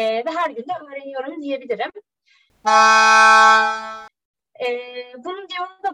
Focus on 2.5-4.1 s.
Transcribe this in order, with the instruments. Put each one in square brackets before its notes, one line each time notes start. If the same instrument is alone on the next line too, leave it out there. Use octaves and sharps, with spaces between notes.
[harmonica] A3 G#5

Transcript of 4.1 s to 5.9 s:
E, bunun yanında